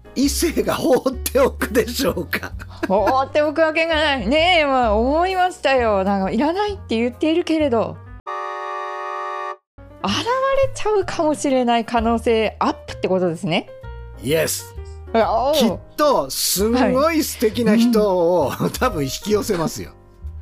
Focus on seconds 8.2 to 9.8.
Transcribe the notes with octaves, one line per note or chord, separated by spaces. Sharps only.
F#4 G#4 D5 A#5 D6 D#6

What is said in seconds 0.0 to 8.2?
異性が放っておくでしょうか。放っておくわけがない。ねえ、まあ、思いましたよ。なんか、いらないって言っているけれど、